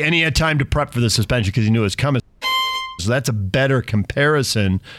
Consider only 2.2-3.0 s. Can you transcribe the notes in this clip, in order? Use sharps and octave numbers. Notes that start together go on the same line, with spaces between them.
C6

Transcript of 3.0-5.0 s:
So that's a better comparison